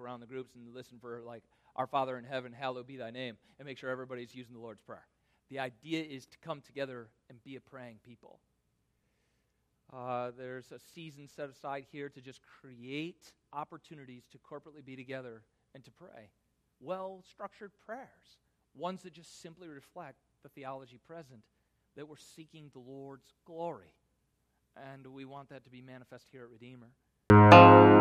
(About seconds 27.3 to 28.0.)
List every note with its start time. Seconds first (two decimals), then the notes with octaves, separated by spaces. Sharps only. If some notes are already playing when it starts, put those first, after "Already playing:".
Already playing: G#2
27.52 F3 C4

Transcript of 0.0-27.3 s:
around the groups and listen for like our father in heaven hallowed be thy name and make sure everybody's using the lord's prayer. The idea is to come together and be a praying people. Uh, there's a season set aside here to just create opportunities to corporately be together and to pray well structured prayers ones that just simply reflect the theology present that we're seeking the lord's glory and we want that to be manifest here at Redeemer.